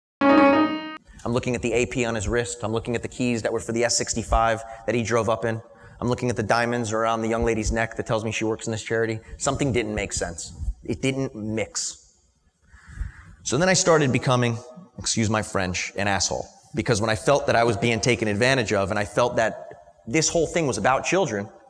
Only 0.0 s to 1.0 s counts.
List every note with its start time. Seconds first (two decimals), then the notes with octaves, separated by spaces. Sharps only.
0.21 C#4
0.29 D#4
0.38 C#4
0.53 D#4